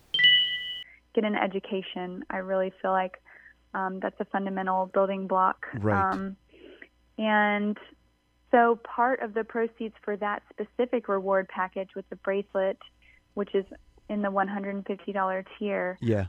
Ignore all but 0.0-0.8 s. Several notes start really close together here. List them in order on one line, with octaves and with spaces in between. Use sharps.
G7 B6 F#7